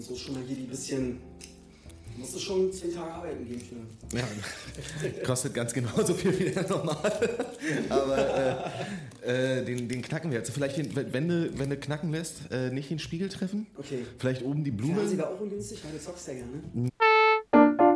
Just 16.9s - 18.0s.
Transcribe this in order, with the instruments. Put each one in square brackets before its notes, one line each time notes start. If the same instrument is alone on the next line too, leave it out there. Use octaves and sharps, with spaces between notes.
[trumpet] A4
[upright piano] A#3 D4
D4 F4